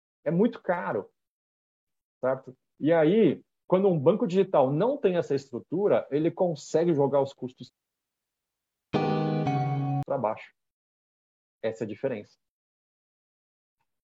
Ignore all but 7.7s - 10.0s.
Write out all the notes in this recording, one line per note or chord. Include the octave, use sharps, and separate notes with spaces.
D#3 G#3 B3 G4
C#3 C#4 F#5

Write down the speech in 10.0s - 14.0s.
para baixo. Essa é a diferença.